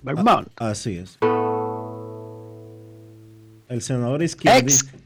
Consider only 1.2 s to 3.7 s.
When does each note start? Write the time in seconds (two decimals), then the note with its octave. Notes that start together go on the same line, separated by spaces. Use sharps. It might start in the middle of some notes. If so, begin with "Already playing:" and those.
1.22 A2 A3 B3 A4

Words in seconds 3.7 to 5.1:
El senador izquierdista,